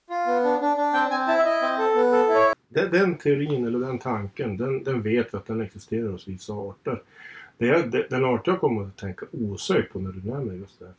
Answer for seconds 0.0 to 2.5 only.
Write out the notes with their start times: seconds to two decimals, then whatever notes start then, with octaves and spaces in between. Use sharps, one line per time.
0.10 F4
0.27 B3
0.44 D4
0.61 D4
0.77 D4
0.94 C4 G5
1.11 C4 G#5
1.28 E4 A5
1.38 E5
1.45 E4 D#5
1.62 C4
1.78 A4
1.95 B3
2.12 A4
2.29 E4
2.34 C#5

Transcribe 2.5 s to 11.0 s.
det, den teorin eller den tanken, den, den vet vi att den existerar hos vissa arter. Det den art jag kommer att tänka osökt på när du nämner just det här